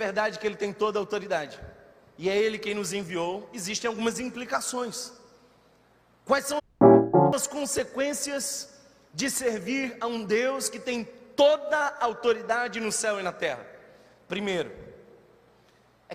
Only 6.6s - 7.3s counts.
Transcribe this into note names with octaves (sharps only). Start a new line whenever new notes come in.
A#2 G3 C#4 E4 G4
D3 F3 C#4 F4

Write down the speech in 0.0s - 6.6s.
verdade que ele tem toda a autoridade, e é Ele quem nos enviou, existem algumas implicações. Quais são